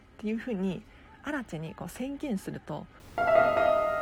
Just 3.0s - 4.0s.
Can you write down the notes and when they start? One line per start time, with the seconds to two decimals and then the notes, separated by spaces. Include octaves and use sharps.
3.18 F5
3.27 E5
3.35 D#5 F5
3.57 D#5 F5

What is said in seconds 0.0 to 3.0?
っていうふうに、アラチェにこう宣言すると